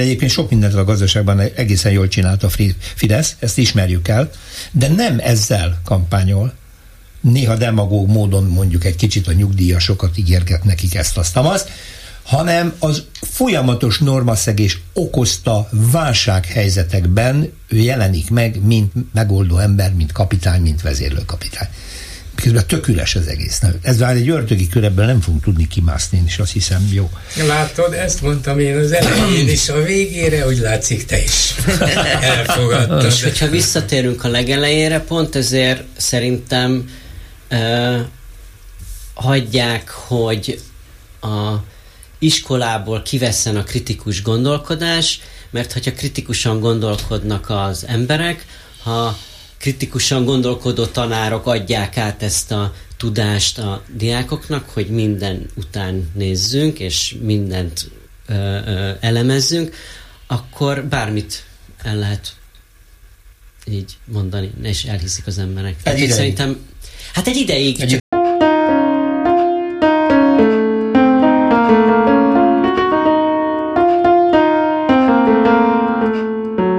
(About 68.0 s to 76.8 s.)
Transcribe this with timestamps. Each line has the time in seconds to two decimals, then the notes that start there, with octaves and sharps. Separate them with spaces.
68.12 F4
68.41 D#4
68.69 C#4
69.25 F4
69.82 D#4
70.10 C#4
70.38 A3
70.95 C4
71.22 D#4
71.51 A#3
71.69 A3
71.88 A#3
72.07 C#4
72.35 F4
72.64 F#4
72.77 F#4
72.92 D#4
73.05 D#4
73.76 F4
74.04 F4
74.33 D#4
74.89 C4
75.08 A#3
75.27 A3
75.45 A#3
76.01 A3
76.58 F#3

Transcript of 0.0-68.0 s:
egyébként sok mindent a gazdaságban egészen jól csinált a Fidesz, ezt ismerjük el, de nem ezzel kampányol, néha demagóg módon mondjuk egy kicsit a nyugdíjasokat ígérget nekik ezt, azt, azt, hanem az folyamatos normaszegés okozta válsághelyzetekben ő jelenik meg, mint megoldó ember, mint kapitány, mint vezérlőkapitány. Közben tök üres az egész. Ez már egy ördögi körebből nem fogunk tudni kimászni, és azt hiszem jó. Látod, ezt mondtam én az elején, és a végére úgy látszik te is elfogadtad. És hogyha visszatérünk a legelejére, pont ezért szerintem uh, hagyják, hogy a iskolából kiveszen a kritikus gondolkodás, mert hogyha kritikusan gondolkodnak az emberek, ha kritikusan gondolkodó tanárok adják át ezt a tudást a diákoknak, hogy minden után nézzünk, és mindent ö, ö, elemezzünk, akkor bármit el lehet így mondani, és elhiszik az emberek. Egy ideig. Szerintem, hát egy ideig, egy csak